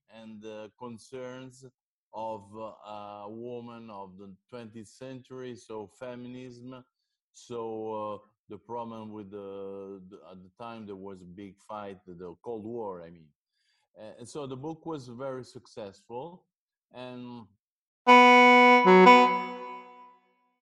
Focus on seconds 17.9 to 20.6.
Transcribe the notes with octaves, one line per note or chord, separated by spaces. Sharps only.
B3
F#3
B3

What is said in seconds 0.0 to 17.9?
and the concerns of a woman of the 20th century, so feminism. So uh, the problem with the, the, at the time there was a big fight, the Cold War, I mean. And so the book was very successful. And